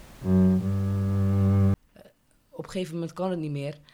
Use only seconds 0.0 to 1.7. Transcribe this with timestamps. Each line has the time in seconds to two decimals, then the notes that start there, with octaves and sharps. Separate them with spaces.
0.23 F#2
0.62 G2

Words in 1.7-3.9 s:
eh, op een gegeven moment kan het niet meer.